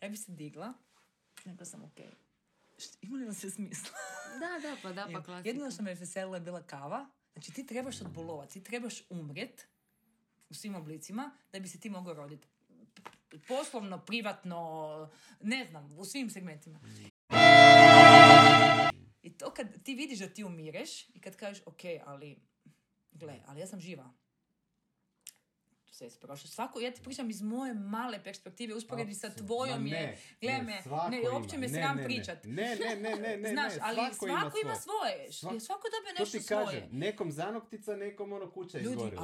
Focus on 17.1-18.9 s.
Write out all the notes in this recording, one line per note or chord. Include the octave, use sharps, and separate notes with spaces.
A#2 D3 E4 E5 F5 G5